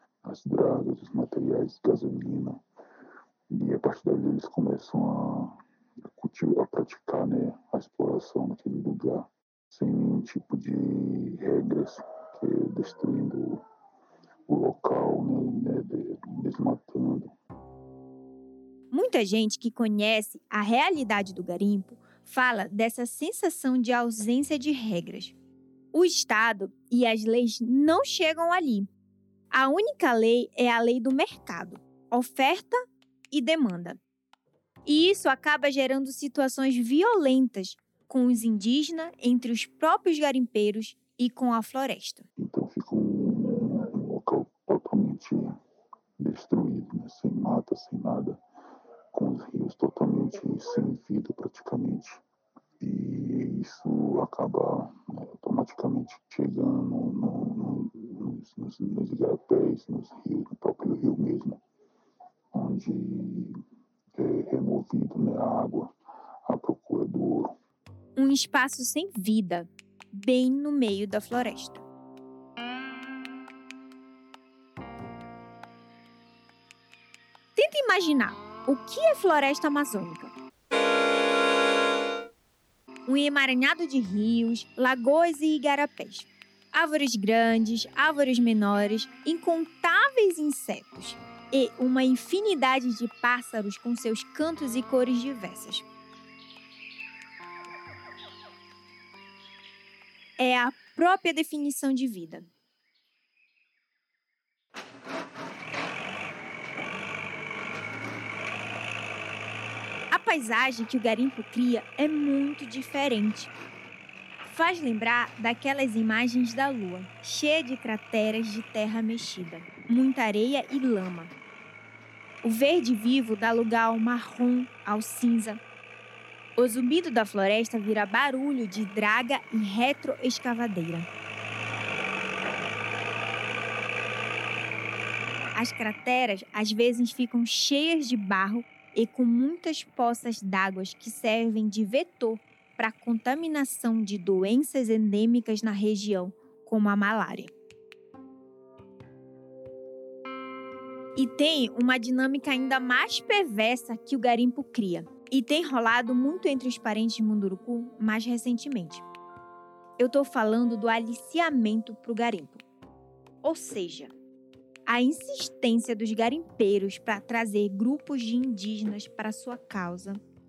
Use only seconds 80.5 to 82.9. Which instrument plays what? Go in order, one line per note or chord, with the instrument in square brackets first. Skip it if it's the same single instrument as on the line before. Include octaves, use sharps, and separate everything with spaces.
[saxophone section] G#3 C#4 D4 F4 A#4 B4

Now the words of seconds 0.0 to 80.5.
as dragas, os materiais de gasolina. E a partir dali eles começam a cultivar, a praticar né, a exploração naquele lugar sem nenhum tipo de regras, que é destruindo o local, né, né, desmatando. Muita gente que conhece a realidade do garimpo fala dessa sensação de ausência de regras. O Estado e as leis não chegam ali. A única lei é a lei do mercado, oferta e demanda. E isso acaba gerando situações violentas com os indígenas, entre os próprios garimpeiros e com a floresta. Então fica um, local totalmente destruído, né? sem mata, sem nada, com os rios totalmente sem vida praticamente. E isso acaba né, automaticamente chegando no, no, nos, nos, nos igarapés, nos rios, no próprio rio mesmo, onde é, removido né, a água à procura do ouro. Um espaço sem vida, bem no meio da floresta. Tenta imaginar o que é floresta amazônica.